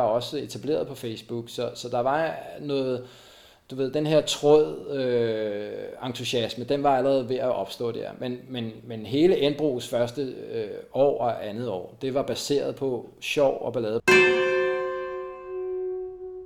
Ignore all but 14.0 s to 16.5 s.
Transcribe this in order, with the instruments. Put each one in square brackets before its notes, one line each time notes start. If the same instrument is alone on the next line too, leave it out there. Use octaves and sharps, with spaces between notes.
[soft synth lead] F#4 [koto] C5 D5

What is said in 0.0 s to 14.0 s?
var også etableret på Facebook, så, så der var noget, du ved, den her tråd øh, entusiasme, den var allerede ved at opstå der. Men, men, men hele Enbrugs første øh, år og andet år, det var baseret på sjov og ballade